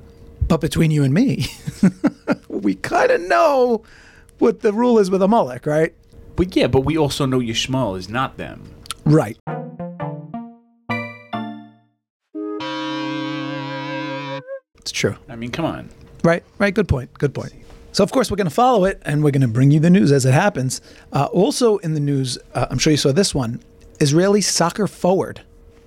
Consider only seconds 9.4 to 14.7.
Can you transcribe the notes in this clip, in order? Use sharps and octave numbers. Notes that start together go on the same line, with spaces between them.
D#3 F3 A#3 B3
F3
D3 E3 D4
A#3
A2 A#3 B4 D5 B6 D7
A#2 A3 D4 F5 A6
D#4 G#4
C#3 C5